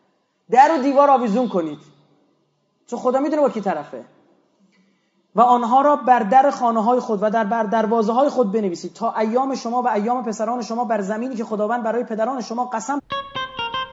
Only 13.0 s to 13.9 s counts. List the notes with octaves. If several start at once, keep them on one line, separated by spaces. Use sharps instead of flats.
C#5
C5
A#4
C5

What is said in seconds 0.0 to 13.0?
در و دیوار آویزون کنید. چون خدا می‌دونه با کی طرفه. و آنها را بر در خانه های خود و در بر دروازه های خود بنویسید تا ایام شما و ایام پسران شما بر زمینی که خداوند برای پدران شما قسم